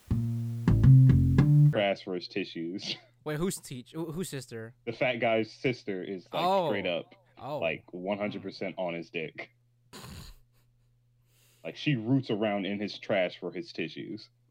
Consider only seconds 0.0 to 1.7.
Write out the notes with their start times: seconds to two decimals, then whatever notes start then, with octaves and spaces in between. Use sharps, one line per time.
0.11 A#2
0.68 A1
0.83 C3
1.09 F1
1.38 D3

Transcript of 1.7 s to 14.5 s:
trash for his tissues. Wait, who's teach? who- Whose sister? the fat guy's sister is like Oh. straight up Oh, like 100% on his dick. Like she roots around in his trash for his tissues.